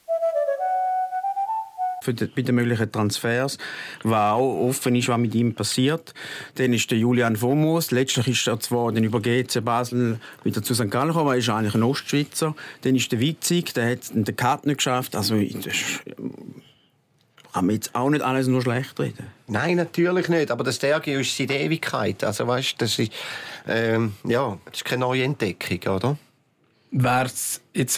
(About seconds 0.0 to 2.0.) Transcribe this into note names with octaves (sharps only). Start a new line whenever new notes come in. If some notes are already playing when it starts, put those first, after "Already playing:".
E5
E5
D5
C#5
F#5
F#5
G5
G5
A5
F#5